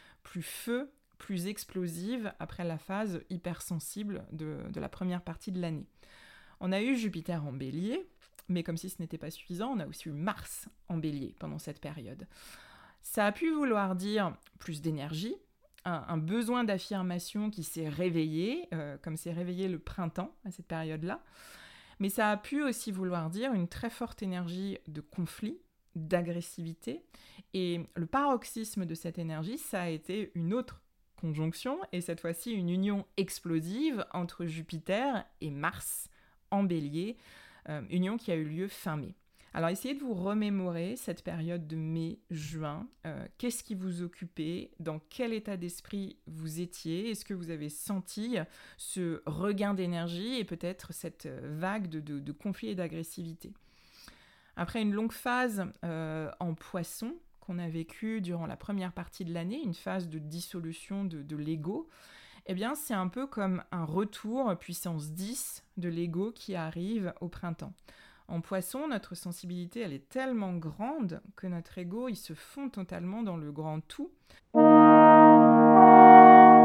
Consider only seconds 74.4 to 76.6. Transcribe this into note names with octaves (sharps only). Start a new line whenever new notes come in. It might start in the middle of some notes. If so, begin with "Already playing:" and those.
D#3 A#3 D#4
F#4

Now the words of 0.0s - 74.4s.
plus feu, plus explosive après la phase hypersensible de, de la première partie de l'année. On a eu Jupiter en bélier, mais comme si ce n'était pas suffisant, on a aussi eu Mars en bélier pendant cette période. Ça a pu vouloir dire plus d'énergie, un, besoin d'affirmation qui s'est réveillé, euh, comme s'est réveillé le printemps à cette période-là, mais ça a pu aussi vouloir dire une très forte énergie de conflit, d'agressivité, et le paroxysme de cette énergie, ça a été une autre conjonction, et cette fois-ci une union explosive entre Jupiter et Mars en bélier, euh, union qui a eu lieu fin mai. Alors essayez de vous remémorer cette période de mai-juin. Euh, qu'est-ce qui vous occupait? Dans quel état d'esprit vous étiez? Est-ce que vous avez senti ce regain d'énergie et peut-être cette vague de, de, conflits et d'agressivité? Après une longue phase euh, en poisson, qu'on a vécu durant la première partie de l'année, une phase de dissolution de, l'ego, eh bien c'est un peu comme un retour puissance 10 de l'ego qui arrive au printemps. En poisson, notre sensibilité, elle est tellement grande que notre ego, il se fond totalement dans le grand tout.